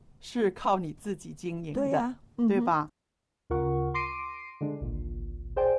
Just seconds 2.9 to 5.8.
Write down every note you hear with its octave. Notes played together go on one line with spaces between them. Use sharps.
D2 C#3 F4 A#4 F#5 C#6
C6 D6 A#6 C7 D7 D#7
D3 G#3 D4
G#1 C#2 A#2
G#4 C5 D5 G5 G#5